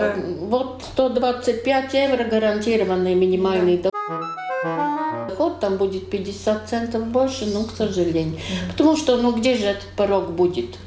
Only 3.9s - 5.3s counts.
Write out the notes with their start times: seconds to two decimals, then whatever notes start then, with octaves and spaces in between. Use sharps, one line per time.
3.94 G#4
4.09 E3
4.21 E6
4.37 F#5
4.49 C5
4.64 E3
4.77 D4
4.96 D#4
5.10 A#2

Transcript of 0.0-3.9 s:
Да. Вот 125 евро гарантированный минимальный да.